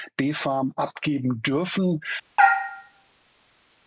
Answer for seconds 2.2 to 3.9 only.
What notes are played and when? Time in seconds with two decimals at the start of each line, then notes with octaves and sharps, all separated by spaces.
2.38 G5 F6 A#6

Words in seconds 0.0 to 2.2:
B-Farm abgeben dürfen,